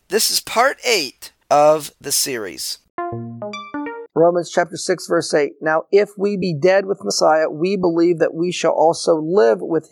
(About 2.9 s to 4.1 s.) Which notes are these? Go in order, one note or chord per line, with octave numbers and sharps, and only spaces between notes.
F4
A#2
G#3
D6
D4
A#4